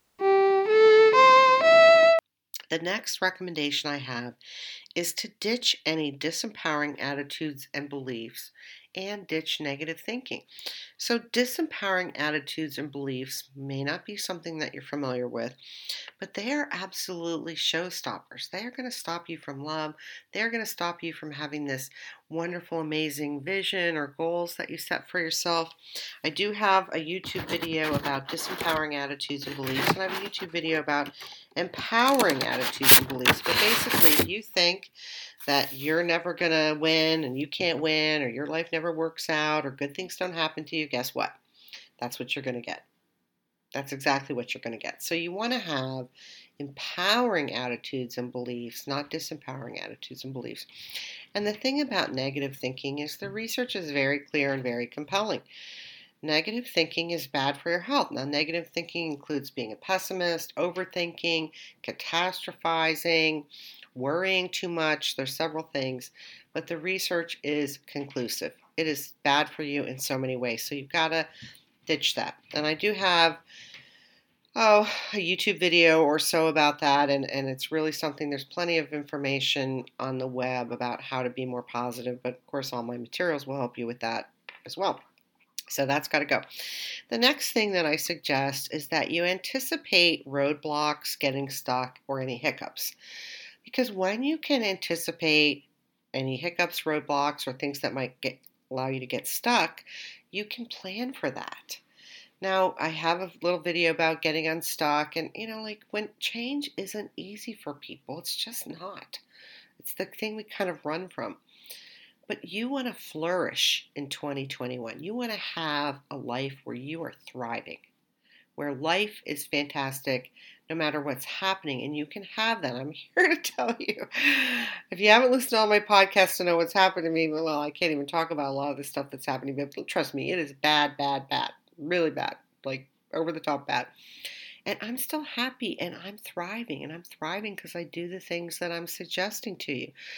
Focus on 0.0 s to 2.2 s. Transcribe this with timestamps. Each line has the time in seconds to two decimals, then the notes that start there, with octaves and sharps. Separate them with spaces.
0.21 G4
0.69 A4
1.16 C5
1.64 E5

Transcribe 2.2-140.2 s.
The next recommendation I have is to ditch any disempowering attitudes and beliefs and ditch negative thinking. So, disempowering attitudes and beliefs may not be something that you're familiar with, but they are absolutely showstoppers. They are going to stop you from love. They're going to stop you from having this wonderful, amazing vision or goals that you set for yourself. I do have a YouTube video about disempowering attitudes and beliefs, and I have a YouTube video about empowering attitudes and beliefs. But basically, if you think that you're never going to win and you can't win or your life never works out or good things don't happen to you, guess what? That's what you're going to get. That's exactly what you're going to get. So you want to have empowering attitudes and beliefs, not disempowering attitudes and beliefs. And the thing about negative thinking is the research is very clear and very compelling. Negative thinking is bad for your health. Now, negative thinking includes being a pessimist, overthinking, catastrophizing, worrying too much. There's several things, but the research is conclusive. It is bad for you in so many ways. So you've got to ditch that. And I do have oh a YouTube video or so about that and, and it's really something there's plenty of information on the web about how to be more positive, but of course all my materials will help you with that as well. So that's got to go. The next thing that I suggest is that you anticipate roadblocks, getting stuck, or any hiccups. Because when you can anticipate any hiccups, roadblocks, or things that might get, allow you to get stuck, you can plan for that. Now, I have a little video about getting unstuck, and you know, like when change isn't easy for people, it's just not. It's the thing we kind of run from. But you want to flourish in 2021. You want to have a life where you are thriving, where life is fantastic no matter what's happening, and you can have that. I'm here to tell you. If you haven't listened to all my podcasts to know what's happened to me, well, I can't even talk about a lot of the stuff that's happening, but trust me, it is bad, bad, bad. Really bad. Like over the top bad. And I'm still happy and I'm thriving. And I'm thriving because I do the things that I'm suggesting to you.